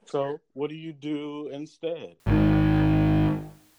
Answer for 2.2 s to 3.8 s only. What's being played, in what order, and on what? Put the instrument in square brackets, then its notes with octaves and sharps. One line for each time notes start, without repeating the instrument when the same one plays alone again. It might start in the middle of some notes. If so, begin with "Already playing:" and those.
[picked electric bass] G#1 D#3